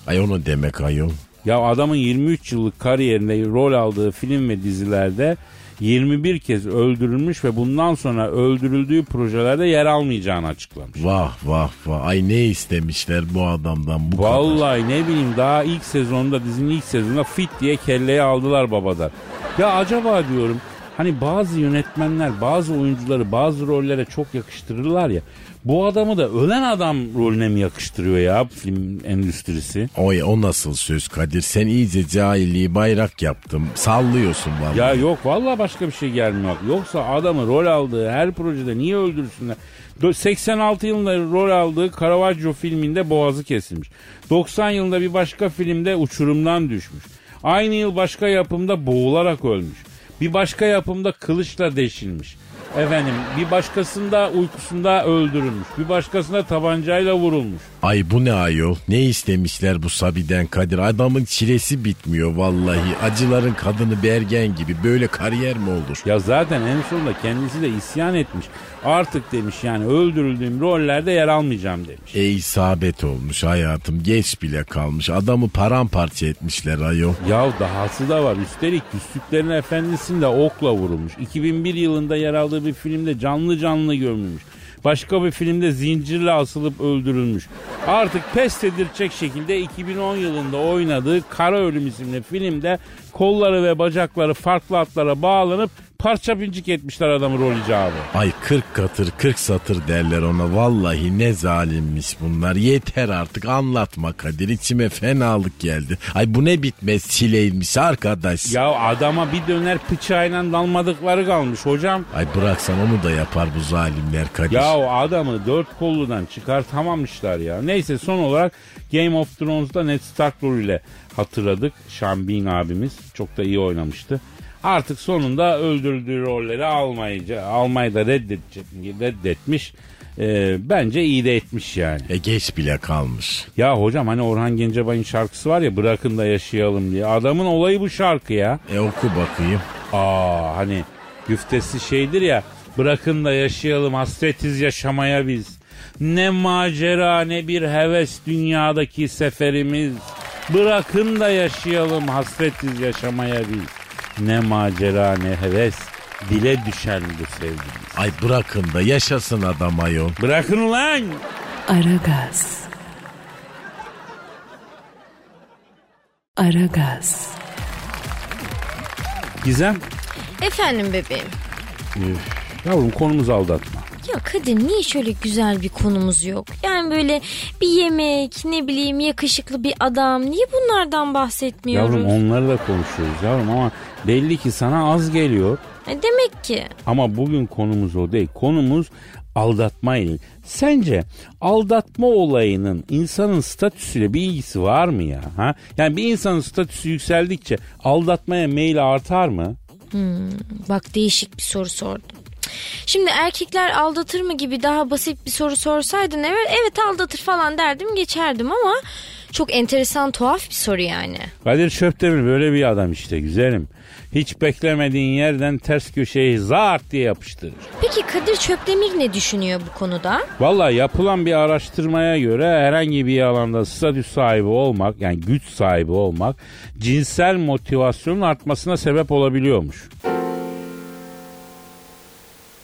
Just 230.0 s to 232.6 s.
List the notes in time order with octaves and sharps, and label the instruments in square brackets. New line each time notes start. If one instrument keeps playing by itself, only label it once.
[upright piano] F3 A3 C4 F#4 A#4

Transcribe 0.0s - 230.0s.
Ay onu demek ayol. Ya adamın 23 yıllık kariyerinde rol aldığı film ve dizilerde 21 kez öldürülmüş ve bundan sonra öldürüldüğü projelerde yer almayacağını açıklamış. Vah vah vah. Ay ne istemişler bu adamdan bu kadar. Vallahi ne bileyim daha ilk sezonda dizinin ilk sezonunda fit diye kelleyi aldılar babadan. Ya acaba diyorum hani bazı yönetmenler bazı oyuncuları bazı rollere çok yakıştırırlar ya. Bu adamı da ölen adam rolüne mi yakıştırıyor ya film endüstrisi? Oy o nasıl söz Kadir? Sen iyice cahilliği bayrak yaptın. Sallıyorsun vallahi. Ya yok vallahi başka bir şey gelmiyor. Yoksa adamı rol aldığı her projede niye öldürsünler? Dö- 86 yılında rol aldığı Caravaggio filminde boğazı kesilmiş. 90 yılında bir başka filmde uçurumdan düşmüş. Aynı yıl başka yapımda boğularak ölmüş. Bir başka yapımda kılıçla deşilmiş. Efendim bir başkasında uykusunda öldürülmüş. Bir başkasında tabancayla vurulmuş. Ay bu ne ayol? Ne istemişler bu Sabi'den Kadir? Adamın çilesi bitmiyor vallahi. Acıların kadını Bergen gibi. Böyle kariyer mi olur? Ya zaten en sonunda kendisi de isyan etmiş. Artık demiş yani öldürüldüğüm rollerde yer almayacağım demiş. E isabet olmuş hayatım. Geç bile kalmış. Adamı paramparça etmişler ayol. Ya dahası da var. Üstelik Küslüklerin Efendisi'nde okla vurulmuş. 2001 yılında yer aldığı bir filmde canlı canlı gömülmüş. Başka bir filmde zincirle asılıp öldürülmüş. Artık pes edilecek şekilde 2010 yılında oynadığı Kara Ölüm isimli filmde kolları ve bacakları farklı atlara bağlanıp parça pincik etmişler adamı rol icabı. Ay 40 katır 40 satır derler ona. Vallahi ne zalimmiş bunlar. Yeter artık anlatma Kadir. İçime fenalık geldi. Ay bu ne bitmez çileymiş arkadaş. Ya adama bir döner bıçağıyla dalmadıkları kalmış hocam. Ay bıraksan onu da yapar bu zalimler Kadir. Ya o adamı dört kolludan çıkartamamışlar ya. Neyse son olarak Game of Thrones'da Ned Stark ile hatırladık. Bean abimiz çok da iyi oynamıştı. Artık sonunda öldürdüğü rolleri almayıcı, almayı da reddedecek, reddetmiş. Ee, bence iyi de etmiş yani. E geç bile kalmış. Ya hocam hani Orhan Gencebay'ın şarkısı var ya bırakın da yaşayalım diye. Adamın olayı bu şarkı ya. E oku bakayım. Aa hani güftesi şeydir ya bırakın da yaşayalım hasretiz yaşamaya biz. Ne macera ne bir heves dünyadaki seferimiz. Bırakın da yaşayalım hasretiz yaşamaya biz. Ne macera ne heves dile düşen bu sevgimiz. Ay bırakın da yaşasın adam ayol. Bırakın ulan. Aragaz. Aragaz. Gizem. Efendim bebeğim. Yavrum konumuz aldatma. Ya Kadir niye şöyle güzel bir konumuz yok? Yani böyle bir yemek, ne bileyim yakışıklı bir adam. Niye bunlardan bahsetmiyoruz? Yavrum onları da konuşuyoruz yavrum ama belli ki sana az geliyor. E demek ki. Ama bugün konumuz o değil. Konumuz aldatma ile. Sence aldatma olayının insanın statüsüyle bir ilgisi var mı ya? Ha? Yani bir insanın statüsü yükseldikçe aldatmaya meyli artar mı? Bak değişik bir soru sordum. Şimdi erkekler aldatır mı gibi daha basit bir soru sorsaydın evet evet aldatır falan derdim geçerdim ama çok enteresan tuhaf bir soru yani. Kadir Şöptemir böyle bir adam işte güzelim. Hiç beklemediğin yerden ters köşeyi zart diye yapıştırır. Peki Kadir Çöplemir ne düşünüyor bu konuda? Valla yapılan bir araştırmaya göre herhangi bir alanda statü sahibi olmak yani güç sahibi olmak cinsel motivasyonun artmasına sebep olabiliyormuş.